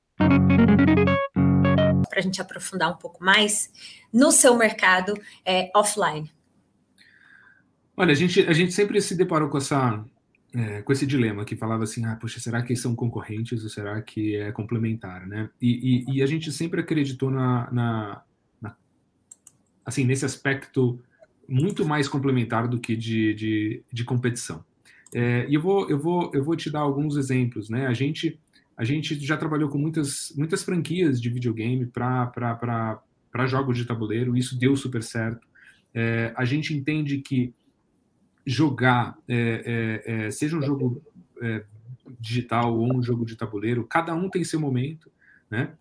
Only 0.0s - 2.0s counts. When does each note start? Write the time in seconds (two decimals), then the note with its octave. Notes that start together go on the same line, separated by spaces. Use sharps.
0.20 F#2 D#4
0.24 C#3
0.31 C#4
0.50 C#4
0.58 A#3
0.68 G#3
0.79 C#4
0.87 D#4
0.97 G#4
1.07 C#5
1.36 F#2 C#3
1.65 C#5
1.78 D#5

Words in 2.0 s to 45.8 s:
para a gente aprofundar um pouco mais, no seu mercado é, offline? Olha, a gente, a gente sempre se deparou com essa é, com esse dilema que falava assim, ah, poxa, será que são concorrentes ou será que é complementar, né? E, e, e a gente sempre acreditou na, na, na, assim, nesse aspecto muito mais complementar do que de, de, de competição. É, e eu vou, eu, vou, eu vou te dar alguns exemplos. Né? A, gente, a gente já trabalhou com muitas, muitas franquias de videogame para jogos de tabuleiro, isso deu super certo. É, a gente entende que jogar, é, é, é seja um jogo é, digital ou um jogo de tabuleiro, cada um tem seu momento. Né?